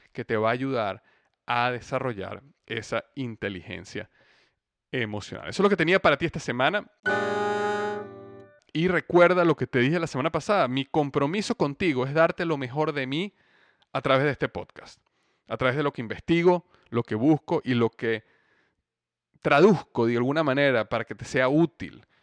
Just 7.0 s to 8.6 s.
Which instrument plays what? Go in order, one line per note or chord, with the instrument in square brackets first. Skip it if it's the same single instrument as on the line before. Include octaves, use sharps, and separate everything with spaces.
[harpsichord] G2 A#2 [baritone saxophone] G#3 [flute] G#4 [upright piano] D5 F#6